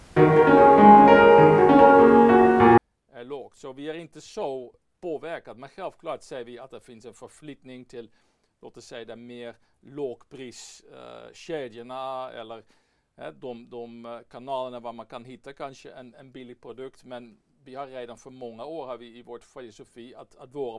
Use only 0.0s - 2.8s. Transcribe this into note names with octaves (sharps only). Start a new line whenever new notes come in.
D#3 F#4
A#4
C#4
G#4
G#3 D#4
C#4
A#4
G#4
D#3 G#4
F#4
C#4
A#4
A#3 G#4
F#4
A#2